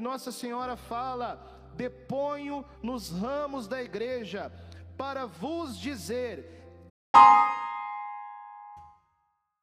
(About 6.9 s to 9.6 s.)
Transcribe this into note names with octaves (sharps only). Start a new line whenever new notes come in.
G#5 A#5 C6 D#6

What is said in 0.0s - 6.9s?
Nossa Senhora fala: deponho nos ramos da igreja, para vos dizer